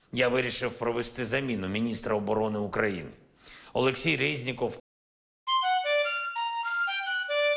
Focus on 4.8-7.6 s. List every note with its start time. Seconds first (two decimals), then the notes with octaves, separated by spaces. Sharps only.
5.47 C6
5.62 F#5
5.84 D5
6.05 F6
6.36 A#5
6.64 F6
6.87 G5
7.06 F#6
7.29 D5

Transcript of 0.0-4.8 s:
Я вирішив провести заміну міністра оборони України. Олексій Резніков